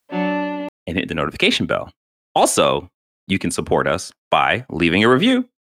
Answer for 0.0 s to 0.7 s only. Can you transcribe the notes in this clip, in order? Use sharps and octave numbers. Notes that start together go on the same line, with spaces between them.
F#3 D4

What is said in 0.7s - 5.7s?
and hit the notification bell. Also, you can support us by leaving a review